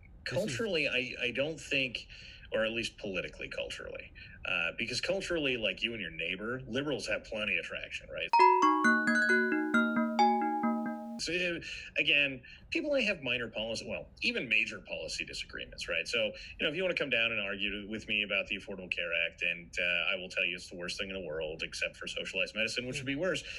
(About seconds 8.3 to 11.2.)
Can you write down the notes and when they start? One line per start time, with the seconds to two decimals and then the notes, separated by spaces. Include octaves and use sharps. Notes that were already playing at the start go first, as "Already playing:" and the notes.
8.33 A#5
8.39 F#4 B5
8.62 D#4 C#6
8.84 A#3 F#6
9.07 A#3 G#6
9.15 F#6
9.22 G#6
9.29 F#4 F#6
9.52 D#4
9.74 A#3 F6
9.96 A#3
10.19 F#4 G#5
10.41 D#4
10.63 A#3
10.86 A#3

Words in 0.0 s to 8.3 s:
culturally, I, I don't think or at least politically, culturally. Uh, because culturally, like you and your neighbor, liberals have plenty of traction, right?